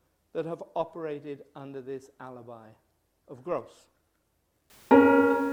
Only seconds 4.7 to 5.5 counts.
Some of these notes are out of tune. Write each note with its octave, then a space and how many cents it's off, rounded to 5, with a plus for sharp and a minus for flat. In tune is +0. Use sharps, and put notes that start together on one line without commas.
C#4 +0 A#4 +20